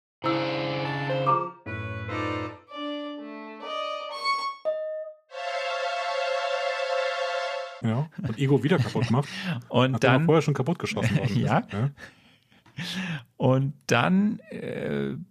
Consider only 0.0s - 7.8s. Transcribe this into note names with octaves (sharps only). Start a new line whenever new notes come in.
C#3 D4 E4 C5 E6
A5
C5
F3 G#4 A#5 D6
F#2 A2 B4 C#5
D#4 F4 A4 B4 C5 D5
D4 D5
A3
D5 D#5
C#6
D#5
C5 C#5 E5 F5 A5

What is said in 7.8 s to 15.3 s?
Ja. Und Igo wieder kaputt macht. und dann vorher schon kaputt geschossen worden ja. ja. Und dann, äh,